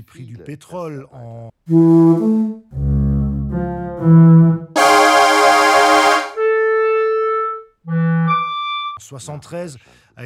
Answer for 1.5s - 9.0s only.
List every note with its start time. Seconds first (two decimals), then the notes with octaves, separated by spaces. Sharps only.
1.68 E3
2.19 A3
2.74 C#2
3.50 F3
4.00 E3
4.76 D#4 G#4 C#5 F5 G5 C6
6.37 A4
7.87 E3
8.28 D6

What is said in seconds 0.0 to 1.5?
prix du pétrole en